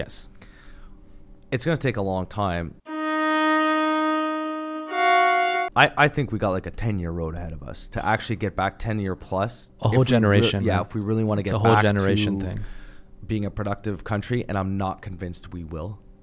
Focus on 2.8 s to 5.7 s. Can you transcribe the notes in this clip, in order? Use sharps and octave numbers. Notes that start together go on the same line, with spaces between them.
D#4
F#4 F5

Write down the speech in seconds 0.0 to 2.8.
Yes. It's going to take a long time.